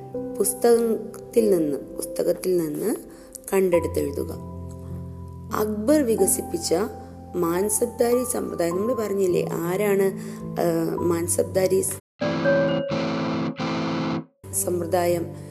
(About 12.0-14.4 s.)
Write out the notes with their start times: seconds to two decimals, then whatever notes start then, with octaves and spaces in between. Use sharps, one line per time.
12.21 E3 A3 C4 D5
12.45 C#5
12.68 C5
12.91 E3 A3 C4
13.60 E3 A3 C4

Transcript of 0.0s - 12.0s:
പുസ്തകത്തിൽ നിന്ന് പുസ്തകത്തിൽ നിന്ന് കണ്ടെടുത്തെഴുതുക. അക്ബർ വികസിപ്പിച്ച മാൻസബ്ദാരി സമ്പ്രദായം നമ്മൾ പറഞ്ഞില്ലേ ആരാണ് മാൻസബ്ദാരി